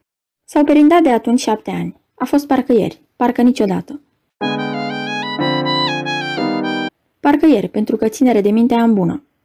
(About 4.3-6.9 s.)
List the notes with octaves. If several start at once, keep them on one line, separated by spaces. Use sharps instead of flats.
D3 G#3 B3 G#5
G5
F5
G5
G#5
B5
D3 F3 C4 B5
B5
G#5
G#5
G5
D#3 G3 B3 D#4 F5
G5